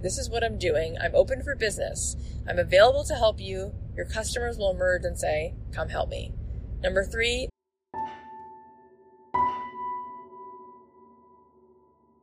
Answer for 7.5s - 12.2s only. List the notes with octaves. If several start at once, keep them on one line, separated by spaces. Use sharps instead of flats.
A5
B5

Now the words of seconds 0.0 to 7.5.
This is what I'm doing, I'm open for business, I'm available to help you, your customers will emerge and say, Come help me. Number three,